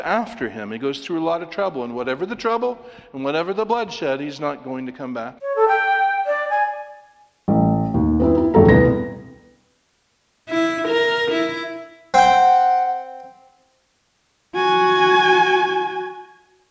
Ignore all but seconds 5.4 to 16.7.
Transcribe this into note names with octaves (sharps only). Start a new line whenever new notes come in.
C#5
A4
G5
D5
G#5
A1
D#2
B3 C4 E4
E4
D#1 A#1 E2 A2 A4 A#5
C2 B3 A#6
E4
A#4
E4
C4 F#5 G5
F#4 G#5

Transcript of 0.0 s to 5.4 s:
after him. He goes through a lot of trouble. And whatever the trouble and whatever the bloodshed, he's not going to come back